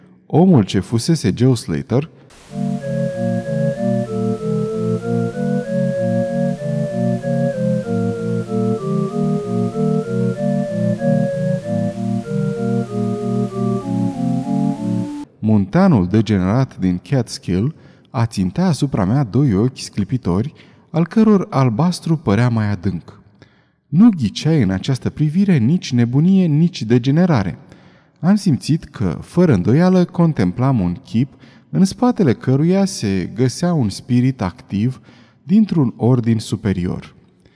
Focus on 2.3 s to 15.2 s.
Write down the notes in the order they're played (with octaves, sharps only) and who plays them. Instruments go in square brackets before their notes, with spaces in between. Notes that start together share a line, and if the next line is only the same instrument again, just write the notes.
[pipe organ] D3 G3 A#3
C#3 F3 A3 C#5
A#2 F#3 A#3
C#3 E3 A3 C#5
B2 G3 A#3 D5
A#2 G3 A#3 A4
C3 E3 G#3 A4
A#2 F3 A3
A#2 F3 A#3 A#4
D3 G3 A#3 B4
C#3 F#3 A3 C#5
A#2 F#3 A#3
D3 F#3 A#3
C#3 E3 A3 D5
B2 F#3 A#3
C#3 F3 A#3 C#5
C3 F3 G#3 C5
A2 F#3 A#3 A#4
A#2 F3 A3
A#2 G3 A#3 A4
D3 F3 G#3 G4
D#3 G3 A#3 G#4
A#2 F#3 A#3
D#3 G3 A#3 A4
B2 F#3 A3 A#4
D3 G3 A#3 D5
A#2 F3 G#3
C3 D#3 G3 A#3 C#5
C3 D#3 F#3
A2 E3 G3 A#3 D5
A#2 G3 A#3
C3 D#3 G3 A#4
B2 G3 A#3
A#2 G3 A#3 G#4
B2 G3 A#3
B2 G3 A#3 G4
A#2 F#3 A3 C#4
C3 F3 A#3 C4
D3 G3 A#3 C#4
A#2 F#3 A3 D4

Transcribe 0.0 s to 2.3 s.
Omul ce fusese Joe Slater,